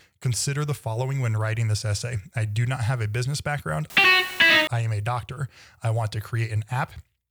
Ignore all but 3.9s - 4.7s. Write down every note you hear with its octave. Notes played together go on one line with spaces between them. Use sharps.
G4
F#4
E4
D#4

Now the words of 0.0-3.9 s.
Consider the following when writing this essay. I do not have a business background.